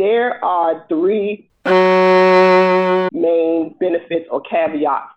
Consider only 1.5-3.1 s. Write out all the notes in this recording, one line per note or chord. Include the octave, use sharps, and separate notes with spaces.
F#3